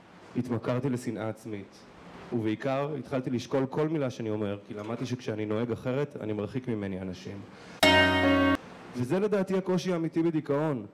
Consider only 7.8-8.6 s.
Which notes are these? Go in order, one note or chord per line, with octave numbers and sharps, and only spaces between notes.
F#2 D#4
C#4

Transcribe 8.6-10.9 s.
וזה לדעתי הקושי האמיתי בדיכאון.